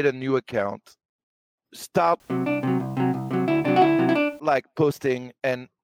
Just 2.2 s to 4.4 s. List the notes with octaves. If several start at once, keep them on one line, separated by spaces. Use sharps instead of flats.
C3 F#3
C2 D4
C3 F#3
C2
C3 F#3
C2
C3 F#3
D2 E4
C3 F#3 D4
F#4
D2 E4
C3 F#3
E4
D4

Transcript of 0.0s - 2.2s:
a new account start